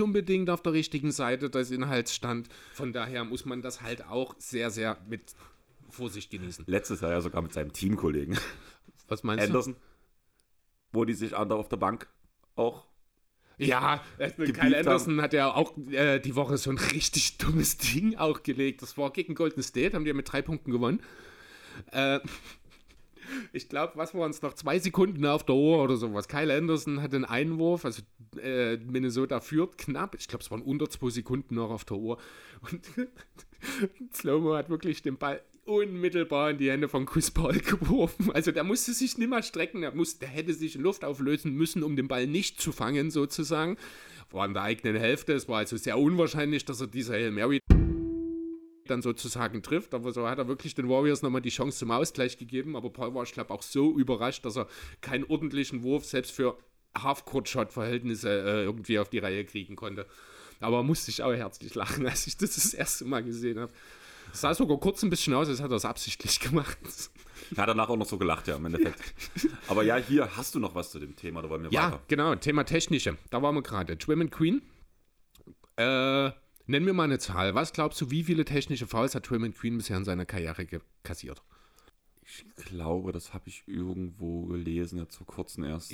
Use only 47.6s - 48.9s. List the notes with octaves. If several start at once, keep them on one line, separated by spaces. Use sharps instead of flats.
E4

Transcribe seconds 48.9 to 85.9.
dann sozusagen trifft, aber so hat er wirklich den Warriors nochmal die Chance zum Ausgleich gegeben, aber Paul war, ich glaube, auch so überrascht, dass er keinen ordentlichen Wurf selbst für Half-Court-Shot-Verhältnisse äh, irgendwie auf die Reihe kriegen konnte. Aber musste ich auch herzlich lachen, als ich das das erste Mal gesehen habe. Es sah sogar kurz ein bisschen aus, als hat er es absichtlich gemacht. Er hat danach auch noch so gelacht, ja, im Endeffekt. Aber ja, hier hast du noch was zu dem Thema, da wollen wir ja, weiter. Ja, genau, Thema Technische. Da waren wir gerade. Trim Queen. Äh, nenn mir mal eine Zahl. Was glaubst du, wie viele technische Fouls hat Trim Queen bisher in seiner Karriere kassiert? Ich glaube, das habe ich irgendwo gelesen, jetzt vor kurzem erst.